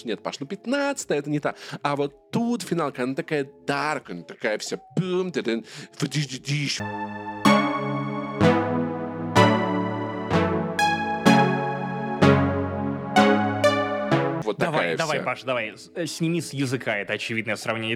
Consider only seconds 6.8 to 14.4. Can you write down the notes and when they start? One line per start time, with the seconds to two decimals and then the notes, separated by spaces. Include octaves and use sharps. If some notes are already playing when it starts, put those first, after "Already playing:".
Already playing: G#2 A5
7.45 C#3 G#3 D4 C#6
8.41 G#2 E3 B3
9.36 A2 F#3 A3 D4 B5
10.31 F#2 E3 A3
10.79 G#5
11.26 C#3 F#3 A3 G#5
12.22 F#2 C#3 G#3 C#4
13.16 G#2 G#3 C#4 F#5
13.64 D5
14.11 C#3 E3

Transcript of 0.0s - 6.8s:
что нет, Паш, ну 15 это не та. А вот тут финалка, она такая дарк, она такая вся фдиш,